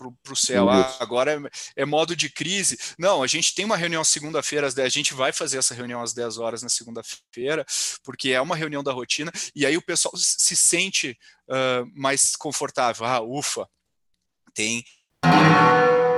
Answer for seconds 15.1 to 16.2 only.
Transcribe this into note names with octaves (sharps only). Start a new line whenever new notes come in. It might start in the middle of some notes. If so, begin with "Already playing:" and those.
E2
G2
D#3
B2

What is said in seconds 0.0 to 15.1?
o céu. Ah, agora é, é, modo de crise. Não, a gente tem uma reunião segunda-feira às 10, a gente vai fazer essa reunião às 10 horas na segunda-feira, porque é uma reunião da rotina, e aí o pessoal se sente uh, mais confortável. Ah, ufa, tem,